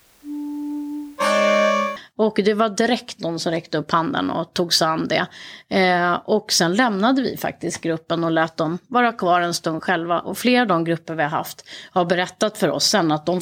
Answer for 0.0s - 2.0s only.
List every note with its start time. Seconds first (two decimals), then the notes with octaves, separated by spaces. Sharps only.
0.23 D4
1.20 G#3 C4 D4 D#4 C#5 D5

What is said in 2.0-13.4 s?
Och det var direkt någon som räckte upp handen och tog sig an det. Eh, och sen lämnade vi faktiskt gruppen och lät dem vara kvar en stund själva. Och flera av de grupper vi har haft har berättat för oss sen att de